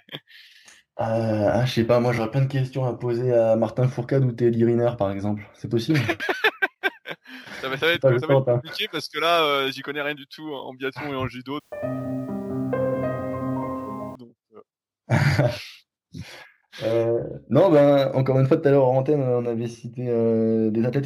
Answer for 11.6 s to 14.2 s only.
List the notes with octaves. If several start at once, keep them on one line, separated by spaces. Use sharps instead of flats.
D5
C3 D#5
C3
G3
C3
C3 C5
C3
D#5
C3
C6
C3
A#5
C4 C6
G#3
D#5